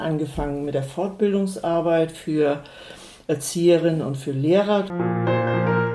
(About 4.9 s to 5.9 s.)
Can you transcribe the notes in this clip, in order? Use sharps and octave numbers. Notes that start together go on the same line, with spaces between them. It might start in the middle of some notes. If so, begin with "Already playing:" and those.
Already playing: F3
A#2
A#2 C5
C5
F3
A#4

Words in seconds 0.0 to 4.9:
angefangen mit der Fortbildungsarbeit für Erzieherinnen und für Lehrer,